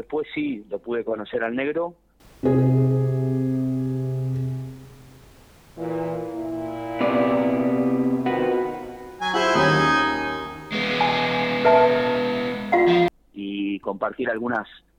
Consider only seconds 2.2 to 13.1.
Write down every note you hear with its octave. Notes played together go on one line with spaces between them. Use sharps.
C3 G#4
A#2 E3
A#2 E4
C3 B3 D5
D#3 C4 F4 F#4 B4 F#5
F#3 G#5
E4 F4 G#4 C5 F#5
D#2 D#3 C#4 D#4 G#5
G#3 B3
G#5
B4 E5 A5
F4 F5 F#5
F3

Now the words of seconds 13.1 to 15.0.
y compartir algunas